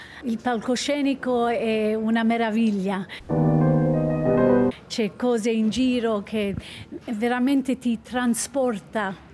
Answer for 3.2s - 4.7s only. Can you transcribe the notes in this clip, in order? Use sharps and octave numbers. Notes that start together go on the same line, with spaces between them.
D#2 D#3 B3 D5
D5
C5
C5
D#5
D#5
B2 G3 B3 D#5
C5
B4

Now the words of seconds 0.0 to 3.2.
Il palcoscenico è una meraviglia,